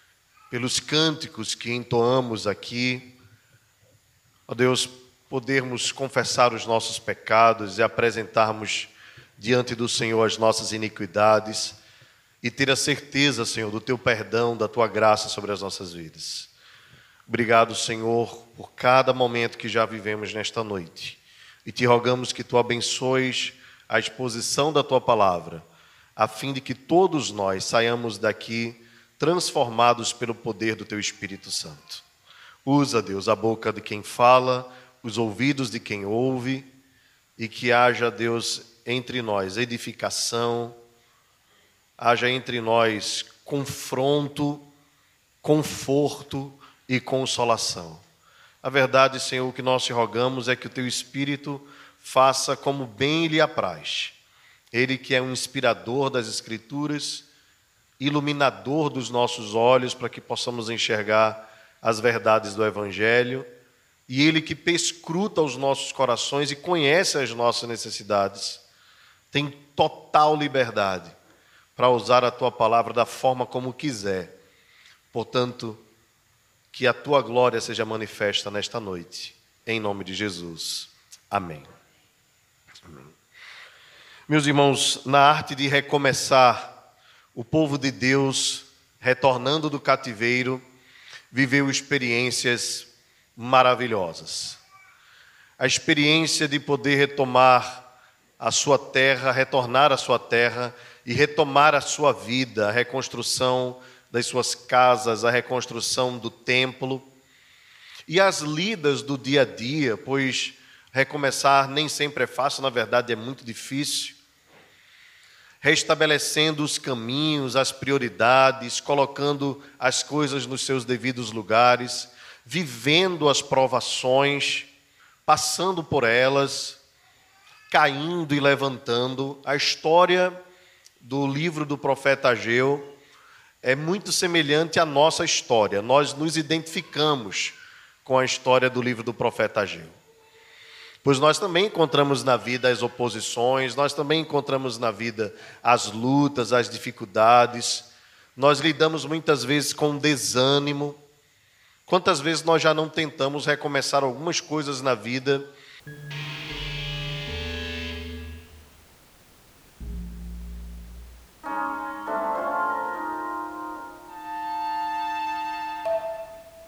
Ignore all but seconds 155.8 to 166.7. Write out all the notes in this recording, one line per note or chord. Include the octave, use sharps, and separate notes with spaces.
D3 G#6
C3 D#3 A#5
F1 D3 G#4 D5
D#2 B3 A4
A#1
G#3 C#4 D#4
G3 A3 C4 D4
C#4 F4 C5
A#4
D#4
D#4 F5 A5
E5